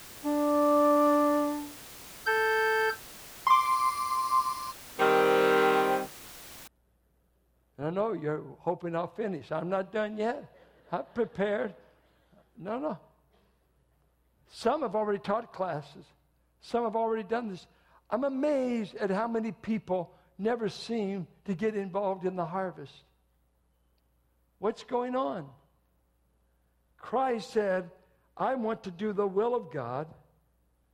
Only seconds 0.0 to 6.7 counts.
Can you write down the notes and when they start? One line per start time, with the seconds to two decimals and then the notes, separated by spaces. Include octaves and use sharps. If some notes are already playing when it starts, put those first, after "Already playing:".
0.25 D4 D5
2.26 A4 G6
3.47 C6 D6
4.99 D#3 G3 C4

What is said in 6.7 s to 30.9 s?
And I know you're hoping I'll finish. I'm not done yet. I'm prepared. No, no. Some have already taught classes, some have already done this. I'm amazed at how many people never seem to get involved in the harvest. What's going on? Christ said, I want to do the will of God,